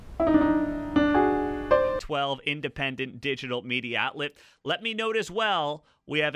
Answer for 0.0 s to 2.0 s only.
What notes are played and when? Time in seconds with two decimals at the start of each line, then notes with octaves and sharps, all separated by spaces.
0.20 E4
0.27 D#4
0.34 D4
0.41 D#4
0.96 D4
1.14 F#4 G#4
1.71 C5 D5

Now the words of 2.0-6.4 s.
12 independent digital media outlet. Let me note as well, we have